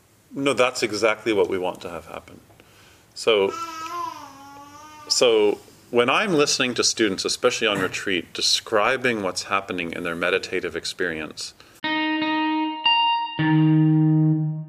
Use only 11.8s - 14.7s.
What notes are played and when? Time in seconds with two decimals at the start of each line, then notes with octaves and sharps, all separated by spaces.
11.84 D#4
12.22 D#4
12.86 A#5
13.39 D#3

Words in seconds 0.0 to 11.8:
No, that's exactly what we want to have happen. So, so when I'm listening to students, especially on retreat, describing what's happening in their meditative experience,